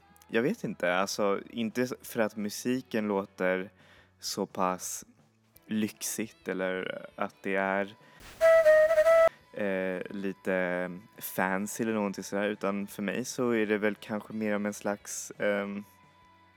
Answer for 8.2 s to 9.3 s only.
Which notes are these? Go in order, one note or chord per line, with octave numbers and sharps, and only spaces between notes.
E5
D#5
E5
D#5
E5